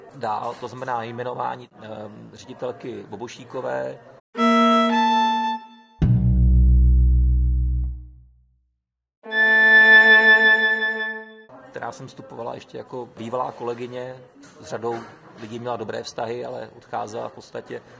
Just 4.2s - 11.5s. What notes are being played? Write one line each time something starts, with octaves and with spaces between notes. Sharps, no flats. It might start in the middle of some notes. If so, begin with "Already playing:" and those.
A#3 E5
A5
B1 A#2
A3 A6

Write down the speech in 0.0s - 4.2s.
dál, to znamená jmenování um, ředitelky Bobošíkové,